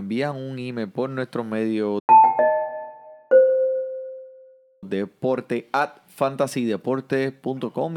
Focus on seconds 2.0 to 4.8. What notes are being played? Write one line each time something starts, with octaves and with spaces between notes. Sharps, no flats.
A5
G5
D#5
C5